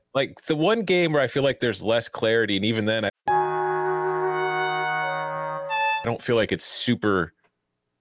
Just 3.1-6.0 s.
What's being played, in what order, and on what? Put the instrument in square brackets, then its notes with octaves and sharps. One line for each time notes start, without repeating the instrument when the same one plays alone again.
[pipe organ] D#3 [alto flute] F#4 [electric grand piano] G#5
[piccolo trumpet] F#5
[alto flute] C#5
[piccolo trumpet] A5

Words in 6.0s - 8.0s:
don't feel like it's super